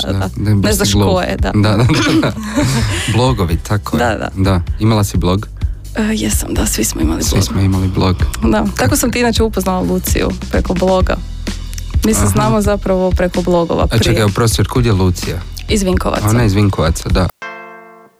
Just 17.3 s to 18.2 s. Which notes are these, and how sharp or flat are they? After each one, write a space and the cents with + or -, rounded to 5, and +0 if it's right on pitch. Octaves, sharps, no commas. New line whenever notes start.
F3 +0 A3 +30 C5 +0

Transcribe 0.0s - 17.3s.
da, da, da. Ne znaš ko je, da. Da, da, da. Blogovi, tako je. Da, da. Imala si blog? E, jesam, da, svi smo imali Svi blog. smo imali blog. Da, tako sam ti inače upoznala Luciju preko bloga. Mi se znamo zapravo preko blogova A prije. čekaj, oprosti, od kud je Lucija? Iz Vinkovaca. Ona je iz Vinkovaca, da.